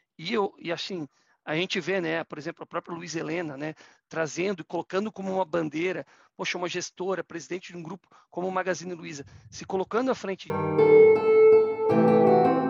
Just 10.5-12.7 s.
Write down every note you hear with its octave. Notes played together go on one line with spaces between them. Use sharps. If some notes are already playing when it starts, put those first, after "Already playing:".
Already playing: G2 D#3 G3
A4
A4
A4
C3 E3 A3 G4
G4
F#4
C4